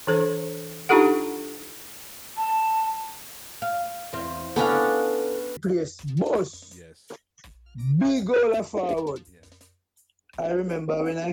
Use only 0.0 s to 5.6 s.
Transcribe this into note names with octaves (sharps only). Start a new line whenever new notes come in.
E3 D4 A4 C5
D4 D#4 F4 G4 A4 F#5
A5
F5
E2 C4 F5
B3 C#4 D4 A4 F5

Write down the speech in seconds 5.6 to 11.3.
place bus, Yes. big all forward. I remember when I